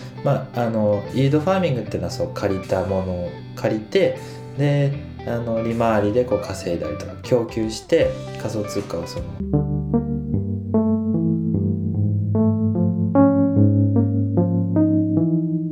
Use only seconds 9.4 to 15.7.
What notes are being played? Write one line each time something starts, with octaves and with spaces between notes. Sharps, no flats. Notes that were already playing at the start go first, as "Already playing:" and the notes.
Already playing: D2 G3
D3
A#3
G2
A3
E3
G2
G#2
A3
F3
C#4
G#2
A#3
F3
D#4
E3